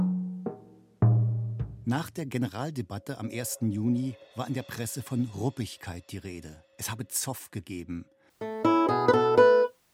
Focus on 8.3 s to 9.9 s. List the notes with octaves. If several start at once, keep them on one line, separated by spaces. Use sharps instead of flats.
A3
C#4 E4
B2 G#4
B4
B2 A4
A3 B4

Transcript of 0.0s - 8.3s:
Nach der Generaldebatte am 1. Juni war in der Presse von Ruppigkeit die Rede. Es habe Zoff gegeben.